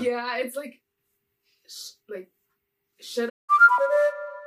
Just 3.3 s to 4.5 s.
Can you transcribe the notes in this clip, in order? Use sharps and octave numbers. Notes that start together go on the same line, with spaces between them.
D6
F6
B5
C#5
D5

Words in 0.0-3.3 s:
yeah it's like sh- like should